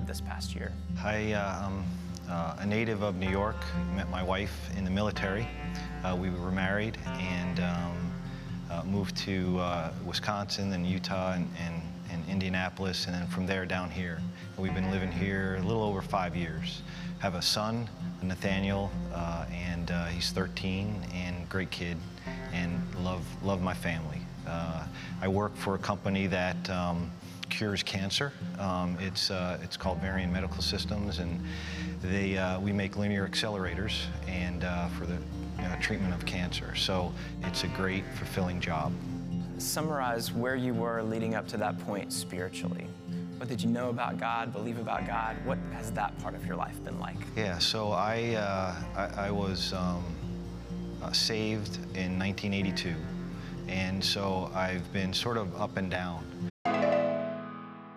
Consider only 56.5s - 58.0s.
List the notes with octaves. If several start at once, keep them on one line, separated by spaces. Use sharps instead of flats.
A2 E3 G#3 B3 E4 F5
E5
D5
E5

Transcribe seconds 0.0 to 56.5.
this past year. I, uh, am uh, a native of New York. Met my wife in the military. Uh, we were married and um, uh, moved to uh, Wisconsin and Utah and, and, and, Indianapolis, and then from there down here. We've been living here a little over five years. Have a son, Nathaniel, and he's 13 and great kid, and love love my family. Uh, I work for a company that um, cures cancer. Um, it's, uh, it's called Varian Medical Systems, and they, uh, we make linear accelerators and uh, for the treatment of cancer. So it's a great, fulfilling job. Summarize where you were leading up to that point spiritually. What did you know about God, believe about God? What has that part of your life been like? Yeah, so I, uh, I, I, was um, uh, saved in 1982. And so I've been sort of up and down.